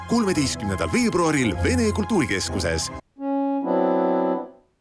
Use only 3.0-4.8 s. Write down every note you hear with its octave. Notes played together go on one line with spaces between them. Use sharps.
C#4
F#3 B3 C4 D4 E4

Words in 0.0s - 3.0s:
kolmeteistkümnendal veebruaril Vene Kultuurikeskuses.